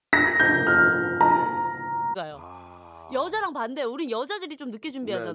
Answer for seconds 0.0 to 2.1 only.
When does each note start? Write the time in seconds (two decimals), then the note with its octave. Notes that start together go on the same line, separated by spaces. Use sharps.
0.13 A#6
0.39 G6
0.67 F6
1.21 A#5